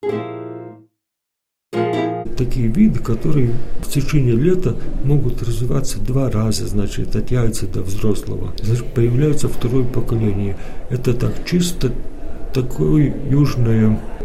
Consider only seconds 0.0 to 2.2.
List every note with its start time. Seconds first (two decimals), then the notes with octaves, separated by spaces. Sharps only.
0.03 G#4
0.09 A#2 F3 G#3 E4 G4
1.73 A#2 F3 G#3 F4 G#4
1.93 E4 G4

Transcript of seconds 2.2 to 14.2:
такие виды, которые в течение лета могут развиваться два раза, значит, от яйца до взрослого. Значит, появляется второе поколение. Это так чисто такое южное...